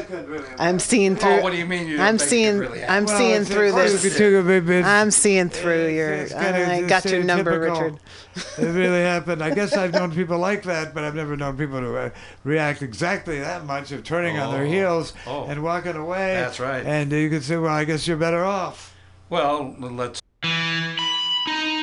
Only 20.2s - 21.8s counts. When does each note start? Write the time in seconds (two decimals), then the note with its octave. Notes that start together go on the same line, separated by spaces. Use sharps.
20.44 E3
20.99 B5
21.47 D#4